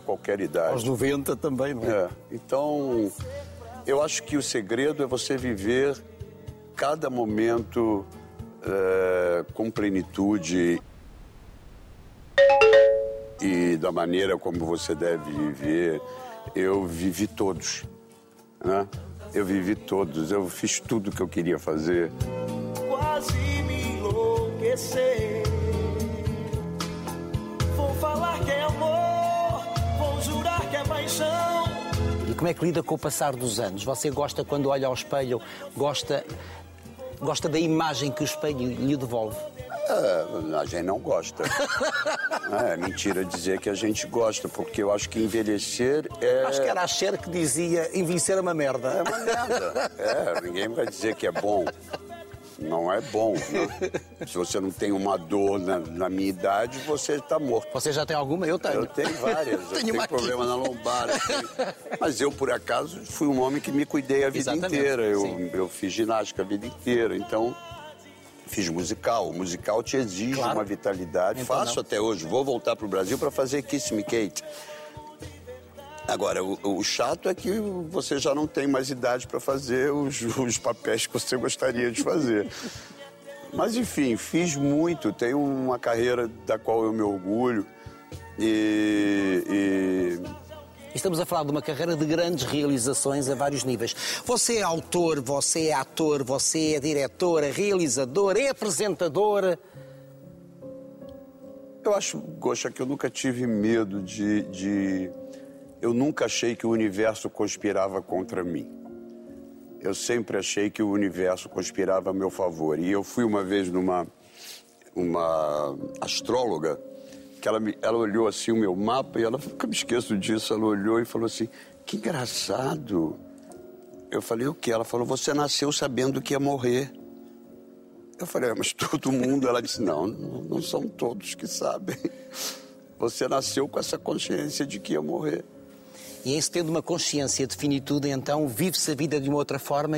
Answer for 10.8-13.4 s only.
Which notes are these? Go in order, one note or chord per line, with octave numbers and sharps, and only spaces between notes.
C#5
G#5
A4
C#5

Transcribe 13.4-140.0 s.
e da maneira como você deve viver. Eu vivi todos, né? Eu vivi todos, eu fiz tudo que eu queria fazer. quase me enlouquecer. Vou falar que é amor, vou jurar que é paixão. E como é que lida com o passar dos anos? Você gosta quando olha ao espelho, gosta Gosta da imagem que o espelho lhe devolve? Ah, a gente não gosta. é mentira dizer que a gente gosta, porque eu acho que envelhecer é. Acho que era a Cher que dizia envelhecer é uma merda. É uma merda. É, ninguém vai dizer que é bom. Não é bom. Né? Se você não tem uma dor na, na minha idade, você está morto. Você já tem alguma? Eu tenho. Eu tenho várias. eu tenho, tenho problema na lombar. Tenho... Mas eu, por acaso, fui um homem que me cuidei a vida Exatamente. inteira. Eu, eu fiz ginástica a vida inteira. Então, fiz musical. O musical te exige claro. uma vitalidade. Então, Faço não. até hoje. Vou voltar para o Brasil para fazer Kiss Me Kate. Agora, o, o, chato é que você já não tem mais idade para fazer os, os papéis que você gostaria de fazer. Mas, enfim, fiz muito. Tenho uma carreira da qual eu me orgulho. E, e... Estamos a falar de uma carreira de grandes realizações a vários níveis. Você é autor, você é ator, você é diretor, é realizador, é apresentador. Eu acho, Goxa, que eu nunca tive medo de, de eu nunca achei que o universo conspirava contra mim. Eu sempre achei que o universo conspirava a meu favor. E eu fui uma vez numa uma astróloga que ela, me, ela olhou assim o meu mapa e ela, nunca me esqueço disso, ela olhou e falou assim, que engraçado. Eu falei, o que? Ela falou, você nasceu sabendo que ia morrer. Eu falei, ah, mas todo mundo. Ela disse, não, não são todos que sabem. Você nasceu com essa consciência de que ia morrer. E em se tendo uma consciência de finitude, então vive-se a vida de uma outra forma